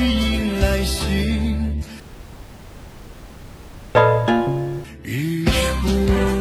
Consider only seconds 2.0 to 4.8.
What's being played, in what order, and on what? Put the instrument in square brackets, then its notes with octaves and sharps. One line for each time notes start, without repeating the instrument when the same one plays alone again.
[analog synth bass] A#2 [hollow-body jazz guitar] A4 D#5 F5 [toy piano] B4 D5 B5
[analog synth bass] A#3 [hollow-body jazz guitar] F4 G#5
[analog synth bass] C#3